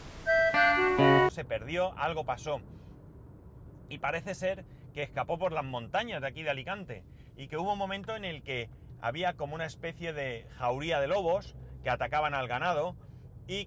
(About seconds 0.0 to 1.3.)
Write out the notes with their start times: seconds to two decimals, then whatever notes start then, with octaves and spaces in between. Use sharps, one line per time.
0.26 E5 G6
0.54 D4 F5 F#6 G6
0.75 F#4
0.99 C#3 F#4 D#5 B5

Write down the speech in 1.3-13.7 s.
se perdió, algo pasó y parece ser que escapó por las montañas de aquí de Alicante y que hubo un momento en el que había como una especie de jauría de lobos que atacaban al ganado y